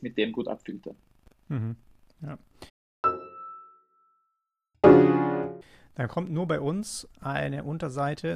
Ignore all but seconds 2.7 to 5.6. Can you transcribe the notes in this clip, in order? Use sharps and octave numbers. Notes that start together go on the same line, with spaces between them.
E6
C#3 F3 D4 F4 F#4 G#4